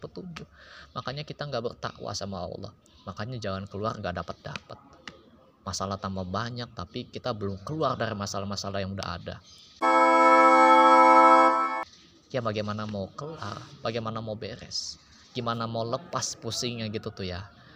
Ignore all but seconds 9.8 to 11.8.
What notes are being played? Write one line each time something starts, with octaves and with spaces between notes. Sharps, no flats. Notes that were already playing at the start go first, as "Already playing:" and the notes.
C4 E4 A4 C#6